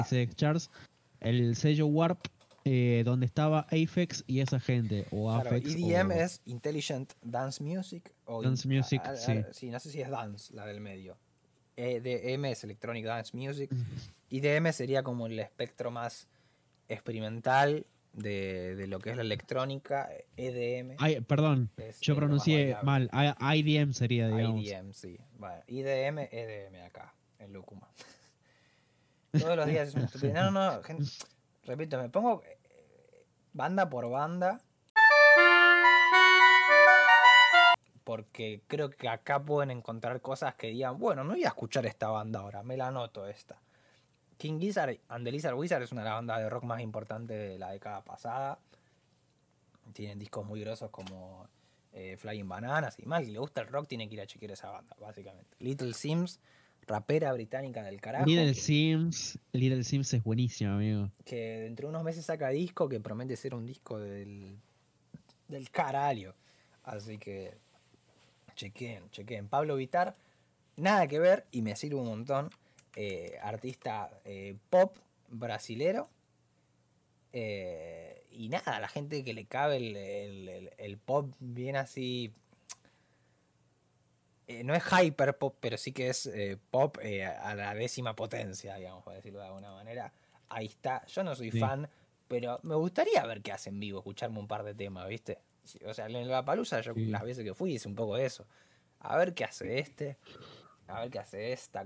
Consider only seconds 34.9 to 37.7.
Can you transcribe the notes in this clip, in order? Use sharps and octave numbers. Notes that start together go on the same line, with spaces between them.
A5
D5
F4
B5
F#4
B5
D5
F#5
A#5
B5
F5